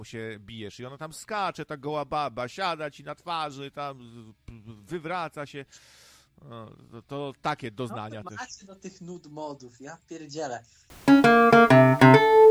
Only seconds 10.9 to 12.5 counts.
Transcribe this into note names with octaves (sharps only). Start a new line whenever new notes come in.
C#4
A#3
A#3
C3
C3
A4